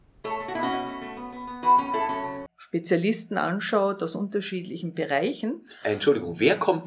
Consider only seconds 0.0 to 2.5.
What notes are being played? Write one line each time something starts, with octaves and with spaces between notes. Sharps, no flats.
A3 A4 C#5
A3
F#4
B2 E4
C#4 F#4
B2
A3
A3
B3
B3
B3
E3 F#4 B4
A2 C#4
A2 E4 A4
F#3 C#4
C#3